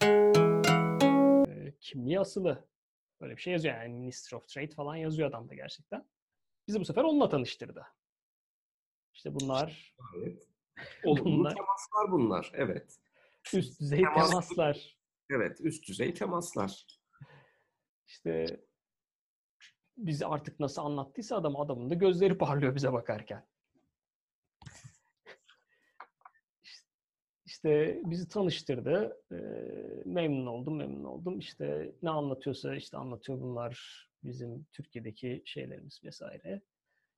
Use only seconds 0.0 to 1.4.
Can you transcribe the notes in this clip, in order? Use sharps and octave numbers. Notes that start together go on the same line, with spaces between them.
G#3 F#5
E3
E3 F5 F#5
C#4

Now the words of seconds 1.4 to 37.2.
kimliği asılı. Böyle bir şey yazıyor yani Minister of Trade falan yazıyor adamda gerçekten. Bizi bu sefer onunla tanıştırdı. İşte bunlar Evet. Olumlu Bunlar- temaslar bunlar. Evet. üst düzey Temas- temaslar. Evet. Üst düzey temaslar. İşte bizi artık nasıl anlattıysa adam adamın da gözleri parlıyor bize bakarken. İşte bizi tanıştırdı. Ee, memnun oldum, memnun oldum. İşte ne anlatıyorsa işte anlatıyor bunlar bizim Türkiye'deki şeylerimiz vesaire.